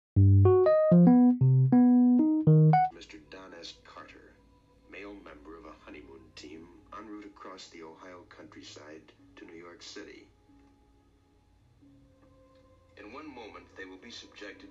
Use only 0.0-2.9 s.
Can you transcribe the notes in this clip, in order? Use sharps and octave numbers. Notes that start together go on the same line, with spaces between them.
G2
F#4
D#5
F3
B3
C3
B3
D#4
D#3
F#5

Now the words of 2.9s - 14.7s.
Mr. Don S. Carter, male member of a honeymoon team en route across the Ohio countryside to New York City. In one moment, they will be subjected